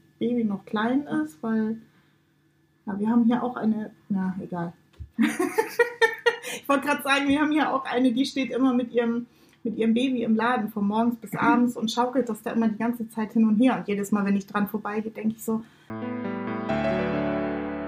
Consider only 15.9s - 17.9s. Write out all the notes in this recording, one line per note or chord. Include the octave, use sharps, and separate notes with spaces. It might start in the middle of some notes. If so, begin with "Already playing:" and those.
Already playing: A2
B3
G3
A2
D2 E5 G5
C#5 E5
F#3
B4 D5
D3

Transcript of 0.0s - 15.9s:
Baby noch klein ist, weil ja, wir haben hier auch eine, na egal. ich wollte gerade sagen, wir haben hier auch eine, die steht immer mit ihrem, mit ihrem Baby im Laden von morgens bis abends und schaukelt das da immer die ganze Zeit hin und her. Und jedes Mal, wenn ich dran vorbeigehe, denke ich so,